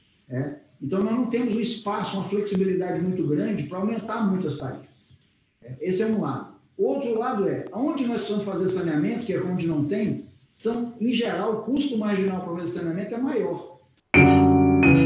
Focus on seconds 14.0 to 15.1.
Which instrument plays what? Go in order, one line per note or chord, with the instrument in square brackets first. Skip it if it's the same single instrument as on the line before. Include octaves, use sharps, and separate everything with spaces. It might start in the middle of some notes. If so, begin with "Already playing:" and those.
[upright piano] F#2 D3 G3 D7
C#3 E3 D#7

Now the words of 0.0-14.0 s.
É? Então, nós não temos um espaço, uma flexibilidade muito grande para aumentar muitas tarifas. É? Esse é um lado. Outro lado é, onde nós precisamos fazer saneamento, que é onde não tem, são, em geral, o custo marginal para fazer saneamento é maior.